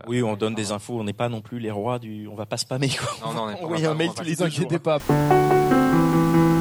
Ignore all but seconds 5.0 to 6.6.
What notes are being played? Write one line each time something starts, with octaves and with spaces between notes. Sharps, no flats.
D3
F#4
F#4
C4
E3
E3
E3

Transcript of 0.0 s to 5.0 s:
oui, on donne des infos. On n'est pas non plus les rois du. On va pas spammer quoi. Non, non, on est- pas- un mail on va tous pas- les inquiétez pas, a